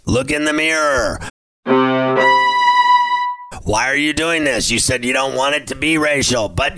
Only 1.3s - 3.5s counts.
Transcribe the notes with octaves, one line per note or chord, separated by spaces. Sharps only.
C3
B5